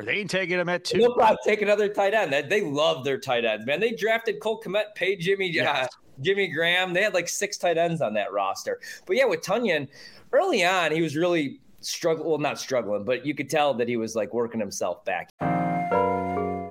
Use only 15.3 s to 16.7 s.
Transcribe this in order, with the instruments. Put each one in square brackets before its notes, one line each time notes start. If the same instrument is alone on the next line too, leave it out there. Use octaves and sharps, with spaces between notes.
[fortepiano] A#1 D#3 C4 [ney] F5
[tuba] F#2 [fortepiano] A#4 [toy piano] B4 D5 B5
[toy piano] G#4